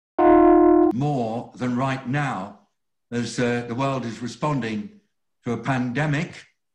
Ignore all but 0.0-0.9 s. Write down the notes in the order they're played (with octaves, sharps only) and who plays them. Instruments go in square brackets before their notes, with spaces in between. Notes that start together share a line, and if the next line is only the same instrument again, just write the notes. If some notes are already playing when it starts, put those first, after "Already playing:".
[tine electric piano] D#4 F4 F#5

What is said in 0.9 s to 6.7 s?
more than right now as uh, the world is responding to a pandemic